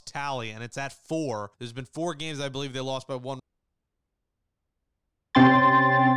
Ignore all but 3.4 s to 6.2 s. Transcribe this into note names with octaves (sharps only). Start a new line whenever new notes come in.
C3 C4 C#4 G5 C6 A6